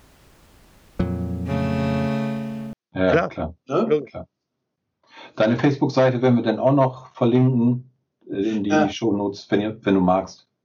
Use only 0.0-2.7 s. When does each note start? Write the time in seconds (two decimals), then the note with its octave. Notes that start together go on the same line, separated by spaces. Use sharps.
0.99 F2 A#2 F#3
1.47 C#3 A3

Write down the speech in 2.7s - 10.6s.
Ja, klar. klar. Ne? klar. Deine Facebook-Seite werden wir dann auch noch verlinken äh, in die ja. Shownotes, wenn, ihr, wenn du magst.